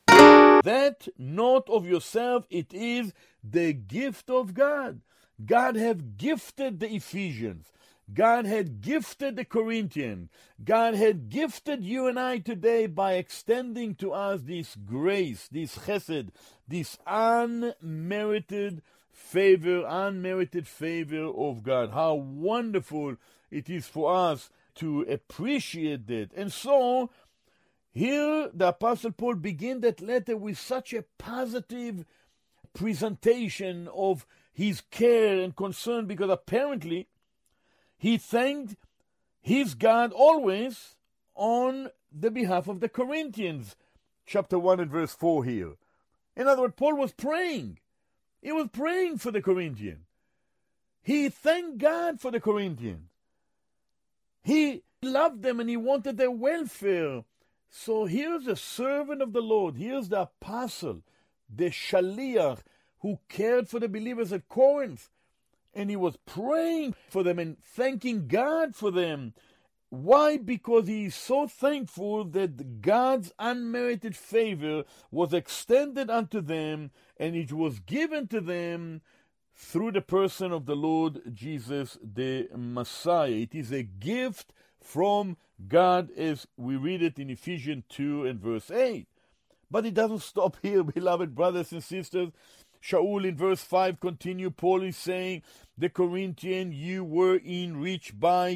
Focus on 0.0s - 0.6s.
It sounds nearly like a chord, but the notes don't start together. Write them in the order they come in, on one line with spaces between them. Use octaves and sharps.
A#4 F#4 G#4 D4